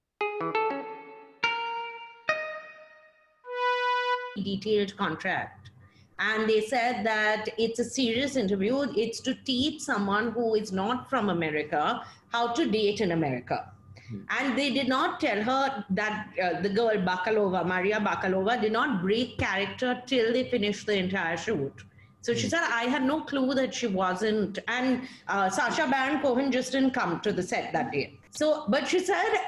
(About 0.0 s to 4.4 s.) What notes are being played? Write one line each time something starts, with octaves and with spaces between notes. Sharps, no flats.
G#4
E3
A4
C#4
A#4
D#5
B4